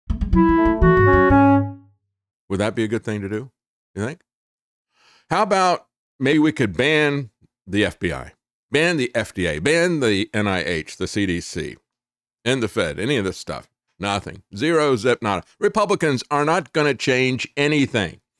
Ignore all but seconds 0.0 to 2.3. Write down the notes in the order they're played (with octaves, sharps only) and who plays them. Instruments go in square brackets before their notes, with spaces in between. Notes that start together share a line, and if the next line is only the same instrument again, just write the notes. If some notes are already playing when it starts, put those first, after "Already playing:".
[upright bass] A3
G#3
[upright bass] F#3 [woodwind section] E4
[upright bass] G#3
[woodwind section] A3
[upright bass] G#3
[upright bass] E3 [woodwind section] F#4
[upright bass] G#2
[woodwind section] C#4
[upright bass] F#2
[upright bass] G#2 [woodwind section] C#4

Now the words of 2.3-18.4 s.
Would that be a good thing to do? You think? How about maybe we could ban the FBI, ban the FDA, ban the NIH, the CDC, and the Fed, any of this stuff? Nothing. Zero, zip, nada. Republicans are not going to change anything.